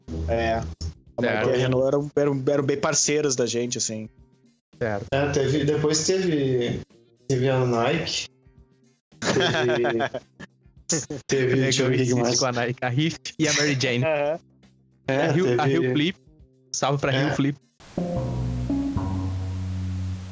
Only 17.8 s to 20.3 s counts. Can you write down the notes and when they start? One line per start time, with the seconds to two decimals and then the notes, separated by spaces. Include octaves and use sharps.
17.97 F3
18.16 B1
18.70 C#4
18.96 F#2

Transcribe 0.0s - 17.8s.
É. A Maite e a Renault eram, eram, eram bem parceiras da gente, assim. Certo. É, teve, depois teve, teve a Nike. Teve. teve deixa eu ver mais. Com a Nike, a Riff e a Mary Jane. É, é a, Rio, teve... a Rio Flip. Salve pra é, Rio Flip.